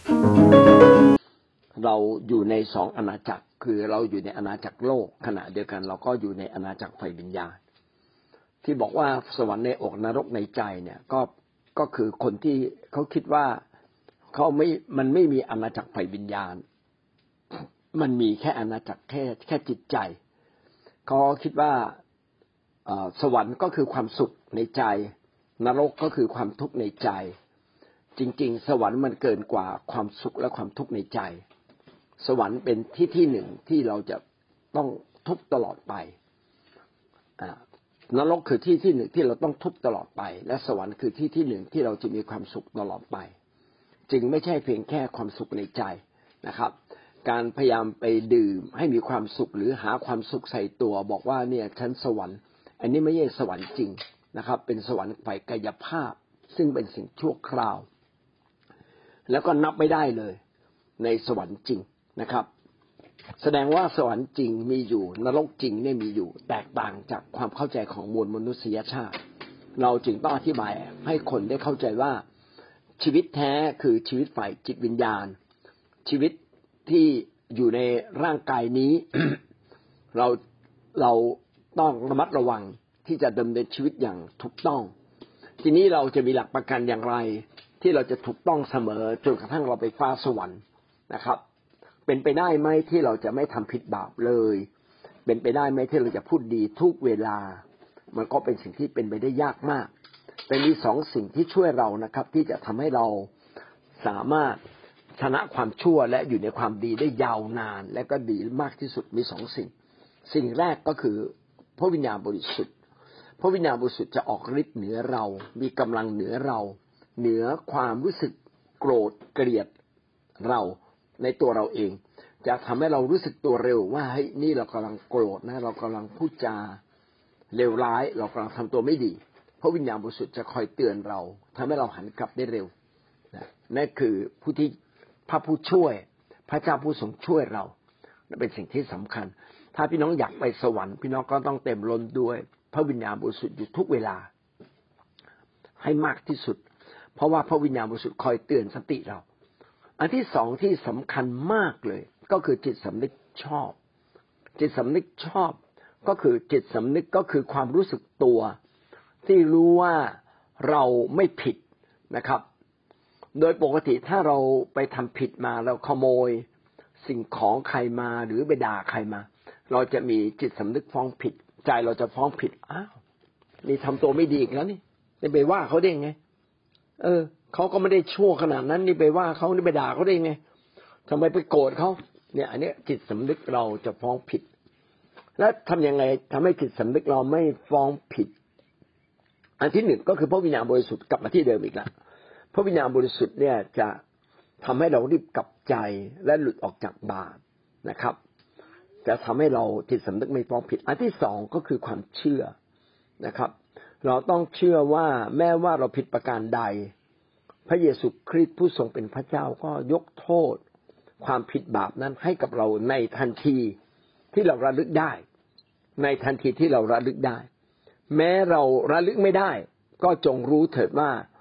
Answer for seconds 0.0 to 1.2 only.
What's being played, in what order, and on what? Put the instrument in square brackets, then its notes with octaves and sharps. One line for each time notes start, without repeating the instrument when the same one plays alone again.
[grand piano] A#3 D#4
G#2
E3 G#3 D#4
[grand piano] C#3 [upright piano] C#5
[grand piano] G#3 D#4 [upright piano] C#5
[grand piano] C#3 [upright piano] B4
[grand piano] G#3 C#4